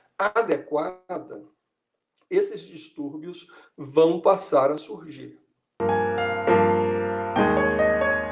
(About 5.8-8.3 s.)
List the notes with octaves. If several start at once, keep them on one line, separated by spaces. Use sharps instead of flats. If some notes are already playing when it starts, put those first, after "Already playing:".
Already playing: G2 F3 A#3
G#5
F5
G2 F3 A#3
D#2 D#3 G#3 G5
C#5
D#5
C#5